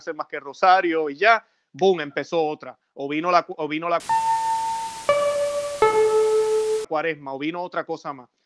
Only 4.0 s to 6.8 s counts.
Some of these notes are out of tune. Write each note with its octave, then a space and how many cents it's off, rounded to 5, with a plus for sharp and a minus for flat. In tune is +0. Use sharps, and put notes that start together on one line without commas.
A5 +40
D5 -30
A4 -20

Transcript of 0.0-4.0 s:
hacer más que Rosario y ya, boom, empezó otra, o vino la, o vino la